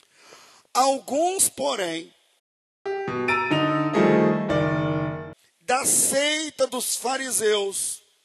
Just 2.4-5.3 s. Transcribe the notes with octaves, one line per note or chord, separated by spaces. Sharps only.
G4
B2
A#5 E6 A6 D7 D#7
D3 D#4 F7
D#3 F3 G3 A3 G#4 D#5
F#1 D#3 D5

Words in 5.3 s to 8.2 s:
da seita dos fariseus,